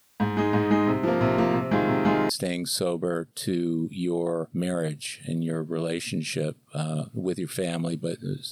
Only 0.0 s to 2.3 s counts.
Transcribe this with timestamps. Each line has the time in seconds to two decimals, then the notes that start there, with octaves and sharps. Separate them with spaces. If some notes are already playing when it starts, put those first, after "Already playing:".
0.20 G#2
0.37 G#3 D#4
0.53 G#2
0.70 G#3 D#4
0.87 C3
1.03 F3 A#3
1.21 C3
1.38 F3 A#3
1.54 C3
1.71 D#3 G#3 F4
1.88 C3
2.05 D#3 G#3 F4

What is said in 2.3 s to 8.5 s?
staying sober to your marriage and your relationship uh, with your family, but